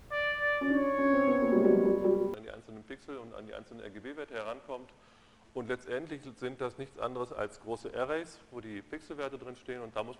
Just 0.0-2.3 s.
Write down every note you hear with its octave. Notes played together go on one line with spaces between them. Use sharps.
D5
D5
C#4
D4 C#5
C#4
C4
B3
A#3
G3
G#3
G3
F#3
G3
G3